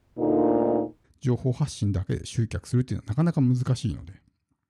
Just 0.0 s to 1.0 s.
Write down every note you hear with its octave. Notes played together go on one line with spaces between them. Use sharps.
D2 A#2 D#4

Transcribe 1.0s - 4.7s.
情報発信だけで集客するっていうのはなかなか難しいので、